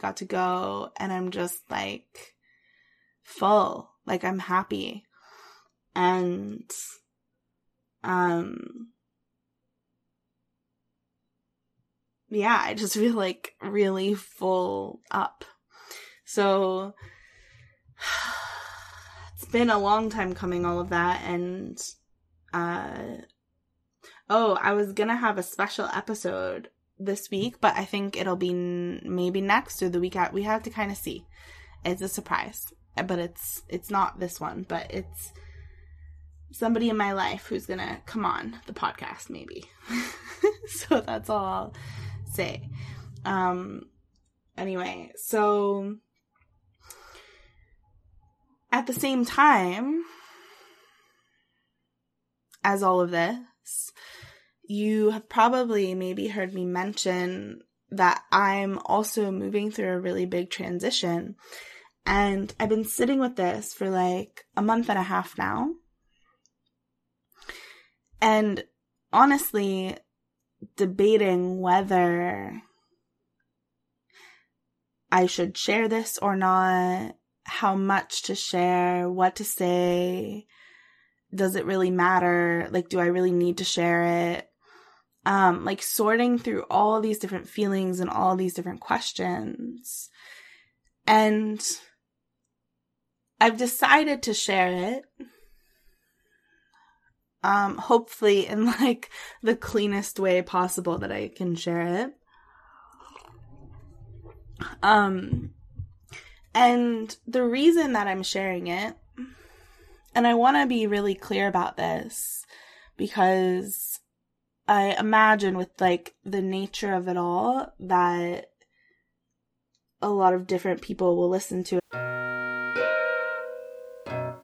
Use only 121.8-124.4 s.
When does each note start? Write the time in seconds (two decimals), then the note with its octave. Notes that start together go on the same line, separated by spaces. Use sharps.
121.93 B2 A#4
122.76 B4 C5 D#5
124.06 F#2 B2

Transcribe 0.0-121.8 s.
got to go and I'm just like full. Like I'm happy. And um yeah, I just feel like really full up. So it's been a long time coming all of that and uh Oh, I was gonna have a special episode this week, but I think it'll be n- maybe next or the week out. We have to kind of see. It's a surprise, but it's it's not this one, but it's somebody in my life who's gonna come on the podcast, maybe. so that's all I'll say. Um. Anyway, so at the same time as all of this you have probably maybe heard me mention that I'm also moving through a really big transition. And I've been sitting with this for like a month and a half now. And honestly, debating whether I should share this or not, how much to share, what to say, does it really matter? Like, do I really need to share it? Um, like sorting through all these different feelings and all these different questions. And I've decided to share it. Um, hopefully in like the cleanest way possible that I can share it. Um, and the reason that I'm sharing it, and I want to be really clear about this because I imagine with like the nature of it all that a lot of different people will listen to